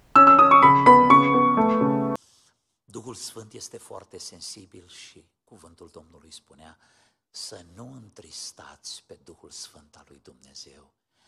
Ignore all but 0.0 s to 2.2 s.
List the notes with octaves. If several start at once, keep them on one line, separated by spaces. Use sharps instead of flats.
C#4 E6
E6
C#4 D#6
C#6
C#3 B5
B3 B5
C#3 C#6
B3
A3
C#3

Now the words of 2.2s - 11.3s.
Duhul Sfânt este foarte sensibil și cuvântul Domnului spunea să nu întristați pe Duhul Sfânt al lui Dumnezeu,